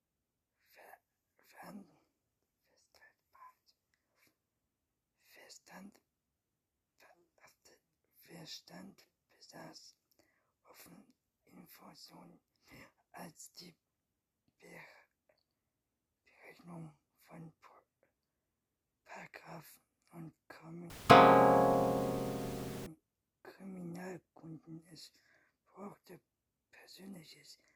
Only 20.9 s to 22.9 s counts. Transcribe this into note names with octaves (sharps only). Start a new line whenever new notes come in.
C3 F3 F#3 G#3 A#3 C#4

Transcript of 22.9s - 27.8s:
Kriminalkunden. Es brauchte persönliches